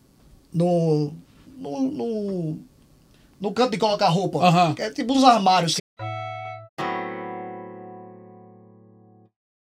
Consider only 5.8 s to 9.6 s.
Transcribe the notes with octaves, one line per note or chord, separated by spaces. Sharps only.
A2 E5 F#5
A2 F#3 B3 C4